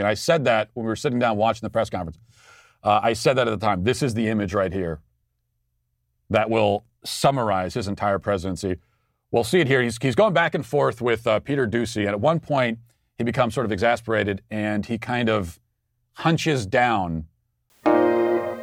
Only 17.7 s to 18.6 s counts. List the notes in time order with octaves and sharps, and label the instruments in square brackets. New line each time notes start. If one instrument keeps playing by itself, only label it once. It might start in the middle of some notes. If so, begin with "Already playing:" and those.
[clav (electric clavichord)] A#2 [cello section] A#3 C5 D#5 [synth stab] D#4 [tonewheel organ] F4